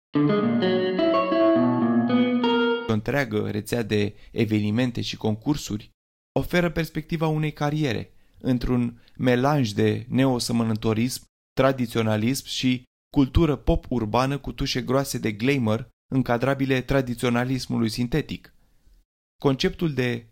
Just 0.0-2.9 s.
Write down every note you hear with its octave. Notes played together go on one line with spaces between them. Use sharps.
D3
G#3
A#2
F#3
E4
C#5
E4
B2
A#2
B3
A#4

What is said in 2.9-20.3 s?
o întreagă rețea de evenimente și concursuri, oferă perspectiva unei cariere într-un melanj de neosămănătorism, tradiționalism și cultură pop urbană cu tușe groase de glamour încadrabile tradiționalismului sintetic. Conceptul de